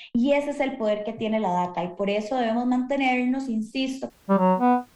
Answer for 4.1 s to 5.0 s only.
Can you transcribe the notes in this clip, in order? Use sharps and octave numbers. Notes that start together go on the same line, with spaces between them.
G3
F#3
B3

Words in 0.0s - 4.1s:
Y ese es el poder que tiene la data y por eso debemos mantenernos, insisto,